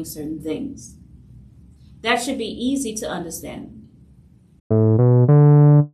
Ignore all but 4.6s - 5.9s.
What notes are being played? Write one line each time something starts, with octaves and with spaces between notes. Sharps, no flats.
A2
B2
D3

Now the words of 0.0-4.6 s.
certain things. That should be easy to understand.